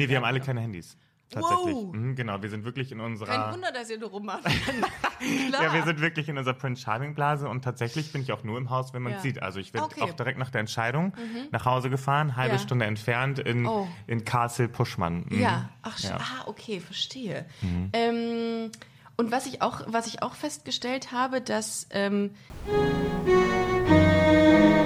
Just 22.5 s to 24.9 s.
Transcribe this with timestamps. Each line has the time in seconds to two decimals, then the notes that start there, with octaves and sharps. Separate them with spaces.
22.69 E2 C#3 F#3 G#4
23.27 A#2 F#3 F#4
23.86 F#2 E3 D#4
24.47 G#2 E3